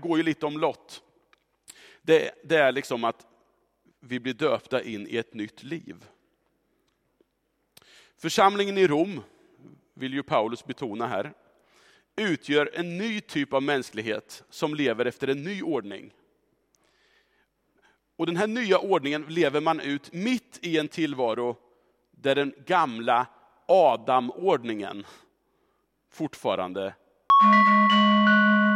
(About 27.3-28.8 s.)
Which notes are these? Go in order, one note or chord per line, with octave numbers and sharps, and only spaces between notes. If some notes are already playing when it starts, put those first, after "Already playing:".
Already playing: C#6
G#3
B6
G#3
G#3 F#7
F#6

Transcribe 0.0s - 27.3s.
går ju lite om lott, det, det är liksom att vi blir döpta in i ett nytt liv. Församlingen i Rom, vill ju Paulus betona här, utgör en ny typ av mänsklighet som lever efter en ny ordning. Och den här nya ordningen lever man ut mitt i en tillvaro där den gamla Adam-ordningen fortfarande